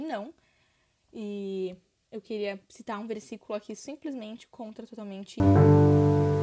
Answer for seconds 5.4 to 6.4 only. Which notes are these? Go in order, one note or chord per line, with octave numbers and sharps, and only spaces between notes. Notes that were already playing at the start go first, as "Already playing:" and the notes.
Already playing: G2 D4
D3